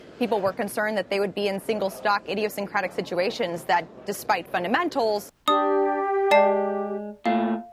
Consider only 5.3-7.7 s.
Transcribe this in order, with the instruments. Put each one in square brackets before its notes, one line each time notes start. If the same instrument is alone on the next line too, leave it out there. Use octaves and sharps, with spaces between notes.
[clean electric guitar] D4 [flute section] G4 [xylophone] D#6
[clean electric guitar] G#3 [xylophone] D5 A5 C7
[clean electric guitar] A#2 A3 [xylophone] F5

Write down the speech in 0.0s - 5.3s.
People were concerned that they would be in single stock idiosyncratic situations that, despite fundamentals,